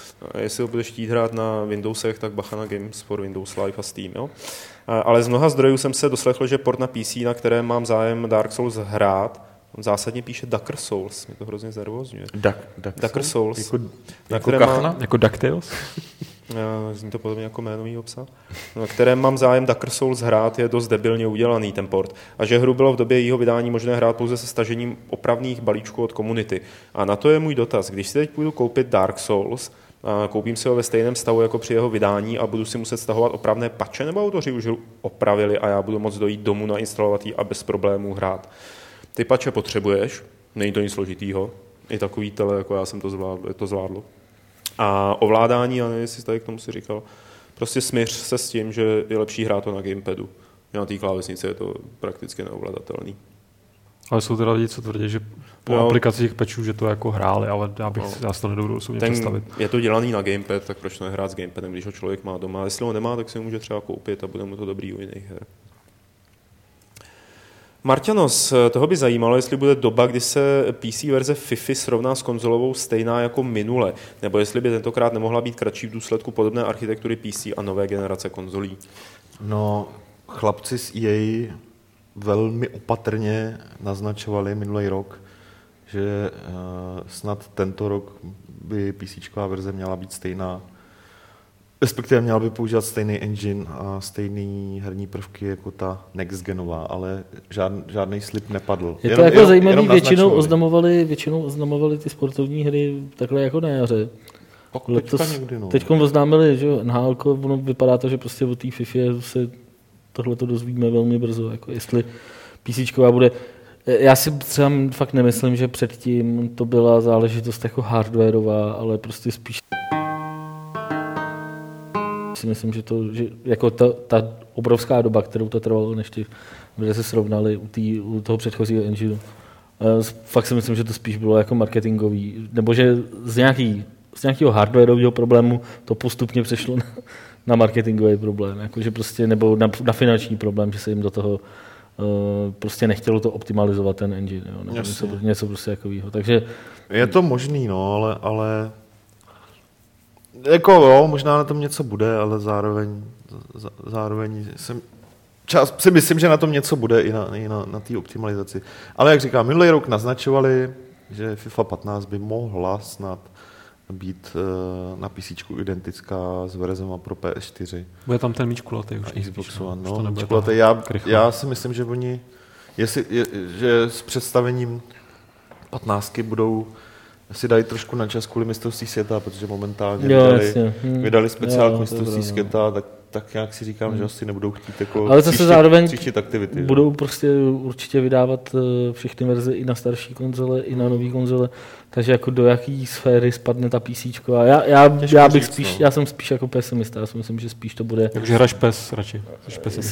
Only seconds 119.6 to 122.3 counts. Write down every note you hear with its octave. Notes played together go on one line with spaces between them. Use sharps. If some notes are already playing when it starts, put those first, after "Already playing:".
G5
D#3
A3
D#3
D#4
G#3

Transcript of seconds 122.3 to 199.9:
si myslím, že to, že jako ta, ta obrovská doba, kterou to trvalo, než ty lidé se srovnali u, tý, u toho předchozího engineu. Fakt si myslím, že to spíš bylo jako marketingový, nebo že z, nějaký, z nějakého hardwareového problému to postupně přešlo na, na marketingový problém, jakože prostě, nebo na, na finanční problém, že se jim do toho prostě nechtělo to optimalizovat ten engine, jo, nebo něco, něco prostě takového. Takže... Je to možný, no, ale, ale jako jo, možná na tom něco bude, ale zároveň, zároveň jsem, čas, si myslím, že na tom něco bude i na, i na, na té optimalizaci. Ale jak říkám, minulý rok naznačovali, že FIFA 15 by mohla snad být uh, na PC identická s verzema pro PS4. Bude tam ten míč kulatý už. Xbox One, no, míč kulatý. Já, já si myslím, že oni, jestli, je, že s představením 15 budou si dají trošku na čas kvůli mistrovství světa, protože momentálně jo, vydali, hmm. vydali speciál k mistrovství světa, tak tak nějak si říkám, že asi nebudou chtít jako Hmm. Ale zase zároveň tříštit aktivity. že? Budou prostě určitě vydávat eh, všechny verze i na starší konzole, i na nové konzole, takže jako do jaký sféry spadne ta PC. Já, já, Těžko já bych říct, spíš, no. já jsem spíš jako pesimista, já si myslím, že spíš to bude Takže hraješ PES radši. Jsi pesimista.